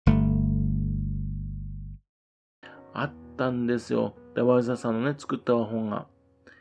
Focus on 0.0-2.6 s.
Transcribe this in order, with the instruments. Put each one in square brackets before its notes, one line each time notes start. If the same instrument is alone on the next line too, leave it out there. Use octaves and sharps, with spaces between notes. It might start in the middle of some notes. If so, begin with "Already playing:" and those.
[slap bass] G1 A3